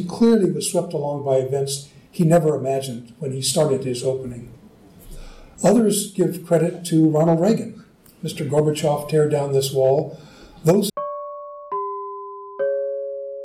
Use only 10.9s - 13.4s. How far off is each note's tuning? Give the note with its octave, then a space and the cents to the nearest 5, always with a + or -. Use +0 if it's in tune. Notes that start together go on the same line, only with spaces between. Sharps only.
D5 -10 C#6 +0
G4 +30 B5 +45
G#4 +0 C#5 +0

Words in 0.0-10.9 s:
clearly was swept along by events he never imagined when he started his opening. Others give credit to Ronald Reagan. Mr. Gorbachev tear down this wall. Those